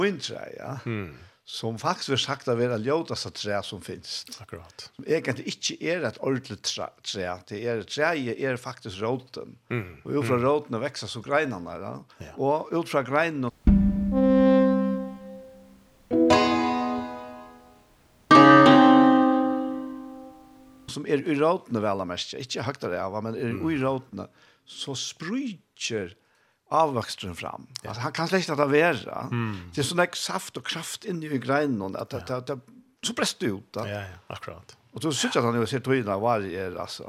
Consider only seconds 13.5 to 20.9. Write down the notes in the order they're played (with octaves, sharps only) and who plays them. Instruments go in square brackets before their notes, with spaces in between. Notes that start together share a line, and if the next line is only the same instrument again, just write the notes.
[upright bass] G3
[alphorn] C4
[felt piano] B3 E4
[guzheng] B3 G#4 [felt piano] D#5 C6
[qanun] C#3 D#4 [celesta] D6
[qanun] C4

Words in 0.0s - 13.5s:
vintra, ja. Mm som faktisk vil sagt å være ljødast av tre som finnes. Akkurat. Som egentlig ikke er et ordentlig tre. Det er treet er faktisk råten. Mm. Og ut fra mm. råtene vekser så greinene. Da. Ja. Og ut fra greinene